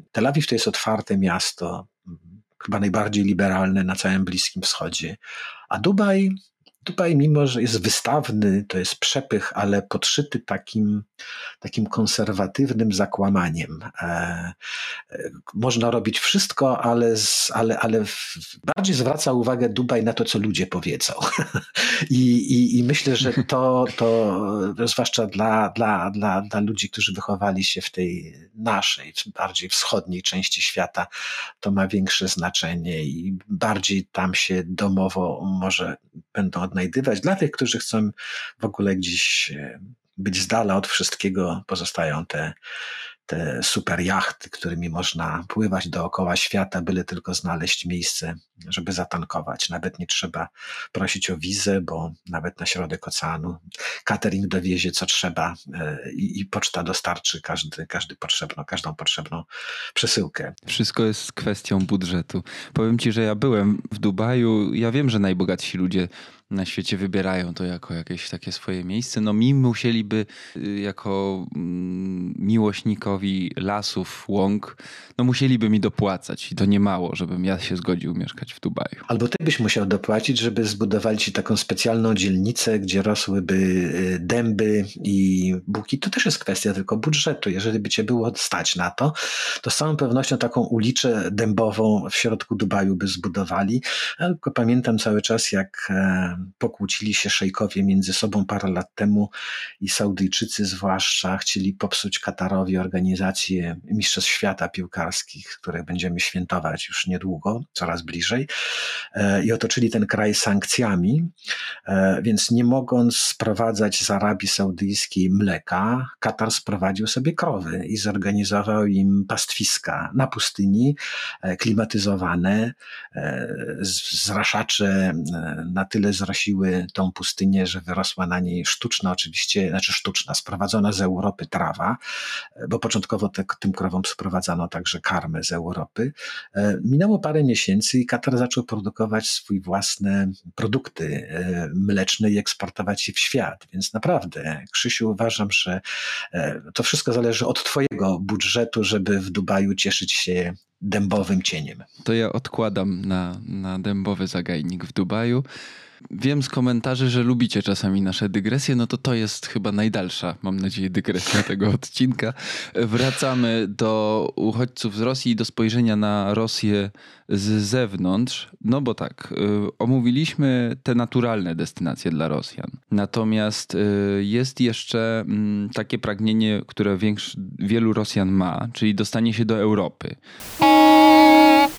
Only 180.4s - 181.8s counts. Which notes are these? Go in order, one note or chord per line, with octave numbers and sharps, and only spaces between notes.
C#4 D#4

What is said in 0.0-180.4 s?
Tel Awiw to jest otwarte miasto, chyba najbardziej liberalne na całym Bliskim Wschodzie, a Dubaj Dubaj, mimo że jest wystawny, to jest przepych, ale podszyty takim, takim konserwatywnym zakłamaniem. E, e, można robić wszystko, ale, z, ale, ale w, bardziej zwraca uwagę Dubaj na to, co ludzie powiedzą. I, i, I myślę, że to, to zwłaszcza dla, dla, dla, dla ludzi, którzy wychowali się w tej naszej, bardziej wschodniej części świata, to ma większe znaczenie i bardziej tam się domowo może będą odnajdywać. Dla tych, którzy chcą w ogóle gdzieś e, być z dala od wszystkiego, pozostają te te super jachty, którymi można pływać dookoła świata, byle tylko znaleźć miejsce, żeby zatankować. Nawet nie trzeba prosić o wizę, bo nawet na środek oceanu catering dowiezie co trzeba e, i, i poczta dostarczy każdy, każdy potrzebną, każdą potrzebną przesyłkę. Wszystko jest kwestią budżetu. Powiem ci, że ja byłem w Dubaju, ja wiem, że najbogatsi ludzie na świecie wybierają to jako jakieś takie swoje miejsce. No mi musieliby y, jako mm, miłośnikowi lasów, łąk, no musieliby mi dopłacać i to nie mało, żebym ja się zgodził mieszkać w Dubaju. Albo ty byś musiał dopłacić, żeby zbudowali ci taką specjalną dzielnicę, gdzie rosłyby y, dęby i buki. To też jest kwestia tylko budżetu. Jeżeli by cię było stać na to, to z całą pewnością taką uliczę dębową w środku Dubaju by zbudowali. Tylko pamiętam cały czas, jak e, pokłócili się szejkowie między sobą parę lat temu i Saudyjczycy zwłaszcza chcieli popsuć Katarowi organizację Mistrzostw Świata Piłkarskich, które będziemy świętować już niedługo, coraz bliżej e, i otoczyli ten kraj sankcjami, e, więc nie mogąc sprowadzać z Arabii Saudyjskiej mleka, Katar sprowadził sobie krowy i zorganizował im pastwiska na pustyni, klimatyzowane, zraszacze na tyle zrosiły tą pustynię, że wyrosła na niej sztuczna, oczywiście, znaczy sztuczna, sprowadzona z Europy trawa, bo początkowo te, tym krowom sprowadzano także karmę z Europy. E, minęło parę miesięcy i Katar zaczął produkować swój własne produkty e, mleczne i eksportować je w świat. Więc naprawdę, Krzysiu, uważam, że e, to wszystko zależy od Twojego budżetu, żeby w Dubaju cieszyć się dębowym cieniem. To ja odkładam na, na dębowy zagajnik w Dubaju. Wiem z komentarzy, że lubicie czasami nasze dygresje, no to to jest chyba najdalsza, mam nadzieję, dygresja tego odcinka. Wracamy do uchodźców z Rosji i do spojrzenia na Rosję z zewnątrz. No bo tak, y, omówiliśmy te naturalne destynacje dla Rosjan. Natomiast y, jest jeszcze mm, takie pragnienie, które większy, wielu Rosjan ma, czyli dostanie się do Europy.